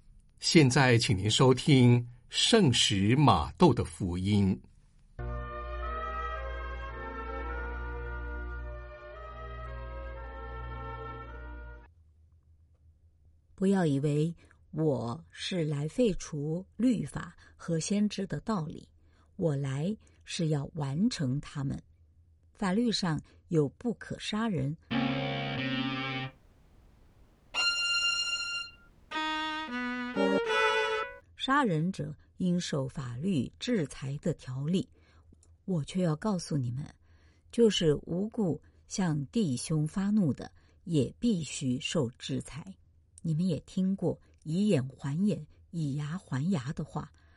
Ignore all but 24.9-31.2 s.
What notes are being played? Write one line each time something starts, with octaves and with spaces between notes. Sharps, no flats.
C#2 A#3 C4 C#4
C3
F6
D#4
B3
G3 C#4 A#4
A4 B4 C#5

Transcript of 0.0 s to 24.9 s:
现在请您收听圣使马窦的福音。不要以为我是来废除律法和先知的道理，我来是要完成他们。法律上有不可杀人，